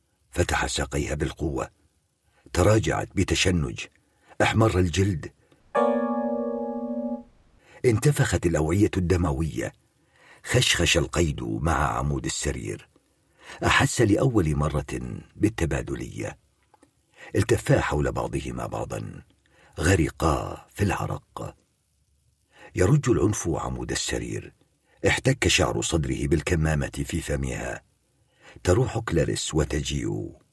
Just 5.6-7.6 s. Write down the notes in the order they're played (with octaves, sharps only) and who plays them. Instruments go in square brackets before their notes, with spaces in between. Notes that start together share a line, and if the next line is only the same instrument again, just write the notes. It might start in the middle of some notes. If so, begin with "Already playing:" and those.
[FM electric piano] A#3 B3 A#4 C#5 D5 G#5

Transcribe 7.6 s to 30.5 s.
انتفخت الأوعية الدموية. خشخش القيد مع عمود السرير. أحس لأول مرة بالتبادلية. التفا حول بعضهما بعضا. غرقا في العرق. يرج العنف عمود السرير. احتك شعر صدره بالكمامة في فمها. تروح كلاريس وتجيء